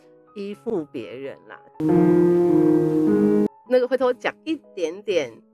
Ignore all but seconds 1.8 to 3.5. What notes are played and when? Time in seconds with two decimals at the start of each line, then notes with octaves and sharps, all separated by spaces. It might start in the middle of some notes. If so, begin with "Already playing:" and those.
Already playing: D#3
1.89 F3
2.48 D#3
2.77 D#3
3.07 G#3